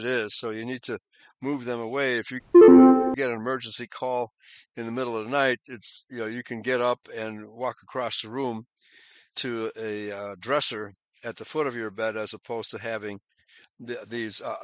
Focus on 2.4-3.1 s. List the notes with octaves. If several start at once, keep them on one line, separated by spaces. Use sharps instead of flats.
F4
A4
C4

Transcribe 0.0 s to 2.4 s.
is. So you need to move them away. If you